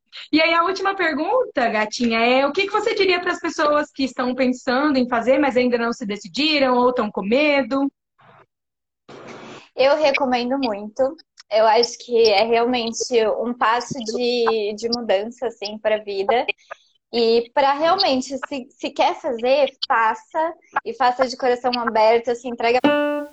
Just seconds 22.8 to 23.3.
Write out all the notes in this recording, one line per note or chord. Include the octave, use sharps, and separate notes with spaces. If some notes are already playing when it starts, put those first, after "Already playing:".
D4